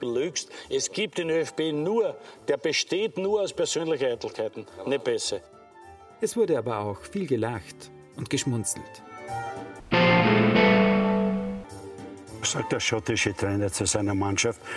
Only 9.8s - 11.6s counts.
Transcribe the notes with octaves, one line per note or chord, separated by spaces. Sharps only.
A#2 F3 F4 G4 C5 A5
A#2 G#3 A3
G3 A4 B4 E5 A5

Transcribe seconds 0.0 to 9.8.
Du lügst. Es gibt den ÖFB nur, der besteht nur aus persönlichen Eitelkeiten, nicht besser. Es wurde aber auch viel gelacht und geschmunzelt.